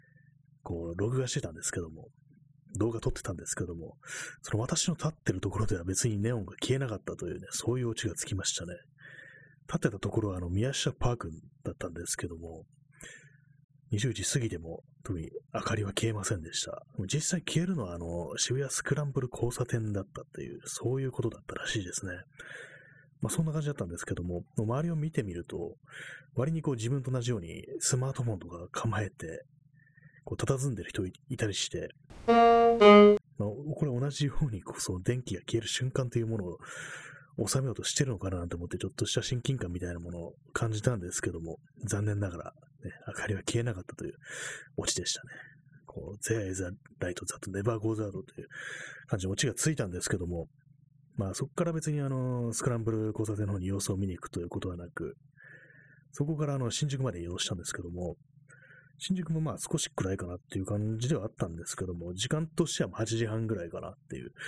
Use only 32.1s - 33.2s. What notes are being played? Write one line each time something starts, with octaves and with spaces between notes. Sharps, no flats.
A#3
G#3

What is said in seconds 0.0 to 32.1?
こう、録画してたんですけども、動画撮ってたんですけども、その私の立ってるところでは別にネオンが消えなかったというね、そういうオチがつきましたね。立ってたところはあの、宮下パークだったんですけども、20時過ぎても特に明かりは消えませんでした。実際消えるのはあの、渋谷スクランブル交差点だったっていう、そういうことだったらしいですね。まあそんな感じだったんですけども、周りを見てみると、割にこう自分と同じようにスマートフォンとか構えて、こう佇んでる人いたりして、